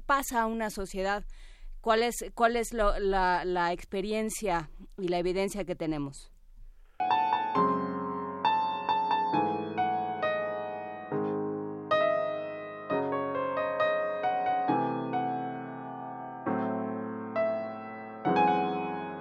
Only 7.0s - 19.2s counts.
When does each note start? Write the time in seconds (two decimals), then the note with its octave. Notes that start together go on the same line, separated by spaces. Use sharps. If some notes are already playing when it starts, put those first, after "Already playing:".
Already playing: A2 F#5 G#5
7.11 A5
7.33 A5
7.55 F#2 C#3 G#3 C4 C6
8.45 A5
8.89 A5
9.11 A5
9.33 G#2 E3 A3 G#5
9.78 F#5
10.22 D#5
11.11 G#2 D#3 G#3 C4
11.91 D#5
12.01 E5
12.90 F#2 C#3 F#3 D#5
13.12 C#5
13.35 C5
13.57 D#5
13.80 D#5
14.23 F#5
14.46 F#5
14.68 C3 E3 A3 G#5
15.13 F#5
16.46 A2 F#3 A3 C4
17.36 E5
18.25 F#2 E3 G#3 C4 F#5
18.36 G#5
18.47 F#5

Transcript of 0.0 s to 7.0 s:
pasa a una sociedad? ¿Cuál es, cuál es la, la experiencia y la evidencia que tenemos?